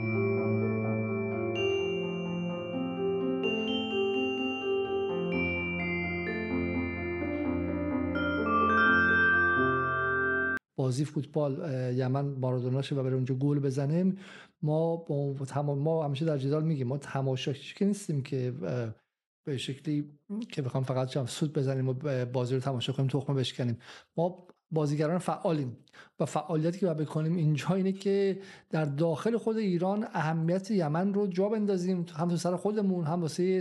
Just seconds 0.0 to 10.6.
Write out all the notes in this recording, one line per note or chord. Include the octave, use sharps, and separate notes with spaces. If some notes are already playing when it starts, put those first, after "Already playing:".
Already playing: A2 F4 D7
G3
A2
A4
A2
G3
F4
G4 F7
F3
F3
F3
F3
C4
G4
C4
A3 F7
C4 G7
G4 F7
C4 F7
C4 F7
G4
G4
F3
F2 D7
F3
F4 C7
F4
A3 A6
F2
F2
F4
D4
F2
D4
F2
D4 F6
A3
D6
A3
G6
F6
F2
A4 G6
F4
C3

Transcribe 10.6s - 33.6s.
بازی فوتبال یمن مارادونا و برای اونجا گل بزنیم ما ما همیشه در جدال میگیم ما تماشاچی که نیستیم که به شکلی که بخوام فقط سود بزنیم و بازی رو تماشا کنیم تخمه بشکنیم. ما بازیگران فعالیم و فعالیتی که باید بکنیم اینجا اینه که در داخل خود ایران اهمیت یمن رو جا بندازیم هم تو سر خودمون هم واسه